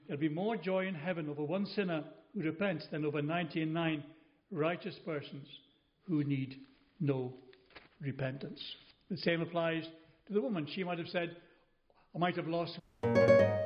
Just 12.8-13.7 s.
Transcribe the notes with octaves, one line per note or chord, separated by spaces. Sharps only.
A#2
C#5
A#2
C#5
G#2 D#5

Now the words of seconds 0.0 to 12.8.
there'll be more joy in heaven over one sinner who repents than over 99 righteous persons who need no repentance. The same applies to the woman. She might have said, I might have lost